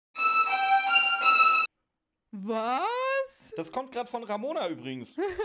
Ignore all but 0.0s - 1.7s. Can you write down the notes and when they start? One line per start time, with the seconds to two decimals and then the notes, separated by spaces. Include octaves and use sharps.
0.19 E6
0.50 G5
0.88 F6
1.22 E6